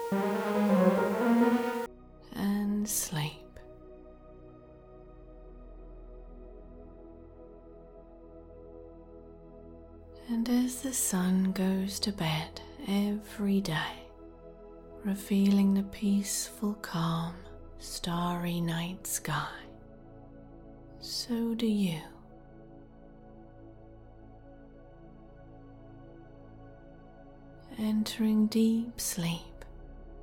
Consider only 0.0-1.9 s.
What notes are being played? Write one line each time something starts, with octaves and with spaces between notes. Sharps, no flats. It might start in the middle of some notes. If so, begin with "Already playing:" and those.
Already playing: A#4
G3
G#3
A3
G#3
G#3 B4
G3 C5
F#3 C#5
C5
G3
G#3 A#4
A3
B3
A#3
B3 A#4
B3
B3